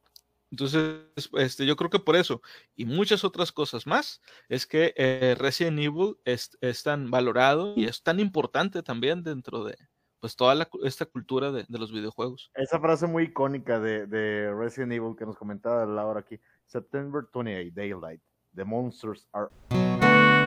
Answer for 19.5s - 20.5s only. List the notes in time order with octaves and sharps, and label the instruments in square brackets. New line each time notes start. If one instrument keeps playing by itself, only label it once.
[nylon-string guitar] B2 F#3
[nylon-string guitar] D3 A3 B3 [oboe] F#4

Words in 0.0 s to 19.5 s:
Entonces, este, yo creo que por eso, y muchas otras cosas más, es que eh, Resident Evil es, es tan valorado y es tan importante también dentro de, pues, toda la esta cultura de, de los videojuegos. Esa frase muy icónica de, de Resident Evil que nos comentaba Laura aquí. September 28, daylight. The monsters are